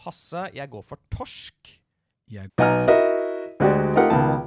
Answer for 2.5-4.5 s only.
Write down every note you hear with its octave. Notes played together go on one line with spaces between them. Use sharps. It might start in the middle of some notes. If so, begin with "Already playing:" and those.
B1 D#5 F#5 G#5 A#5 F6
E4 F#4 A#4 D#5 E5
D2 G#3 F#4 G4 D5
A3 D#4 F4 G4 A#4 F#5
C#2 B2 D#3 A5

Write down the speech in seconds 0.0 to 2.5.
hasse. Jeg går for torsk. Jeg